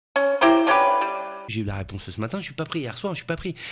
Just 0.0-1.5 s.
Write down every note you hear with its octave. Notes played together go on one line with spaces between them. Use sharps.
C#4
E4 G4 A#4 C5
D3 C#4 G4 B4
G3